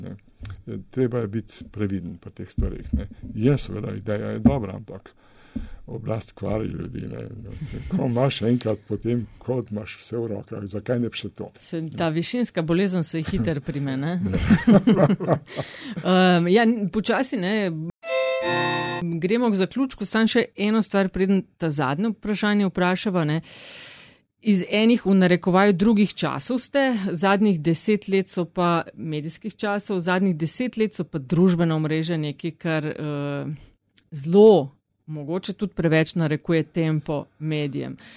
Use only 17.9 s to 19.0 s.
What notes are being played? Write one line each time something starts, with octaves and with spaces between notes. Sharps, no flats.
C5 E5
B2 D#3 F4 C5 A5 A#6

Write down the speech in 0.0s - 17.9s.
Ne. Treba je biti previden pri teh stvarih. Je seveda ideja je dobra, ampak oblast kvari ljudi. Ne. Ko imaš enkrat, potem kot imaš vse v rokah, zakaj ne bi še to? Se, ta višinska bolezen se hiter prime. um, ja, počasi ne,